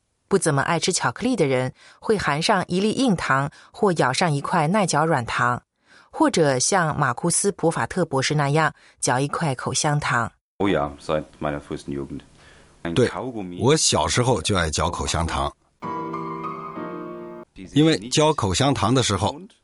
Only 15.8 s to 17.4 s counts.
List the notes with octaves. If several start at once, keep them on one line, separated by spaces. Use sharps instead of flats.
E3 G3 A#3 B5 C#6
C6 D6
C#6 D#6
F3 A#3 D#4